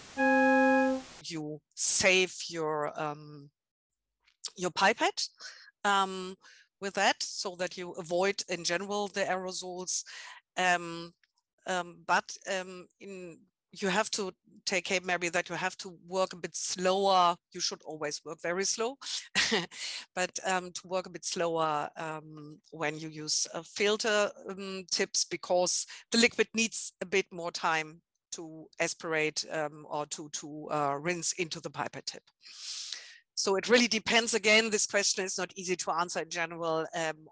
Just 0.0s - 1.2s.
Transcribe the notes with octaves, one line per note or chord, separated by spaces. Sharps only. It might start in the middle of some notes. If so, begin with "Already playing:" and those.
C4 G#5